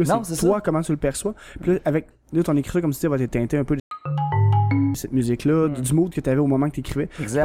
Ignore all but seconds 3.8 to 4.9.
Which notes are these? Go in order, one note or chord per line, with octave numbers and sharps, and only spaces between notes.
D#6
D3
G#5
G#2
G#5
C#4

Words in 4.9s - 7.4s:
cette musique-là, du- du mood que tu avais au moment que tu écrivais. Je Exact.